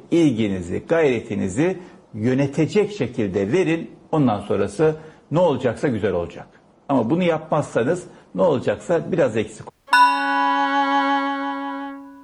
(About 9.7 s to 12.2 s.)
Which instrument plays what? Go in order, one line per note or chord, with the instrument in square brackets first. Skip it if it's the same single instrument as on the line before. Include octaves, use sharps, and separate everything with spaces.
[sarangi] C#4 [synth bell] B5 F#6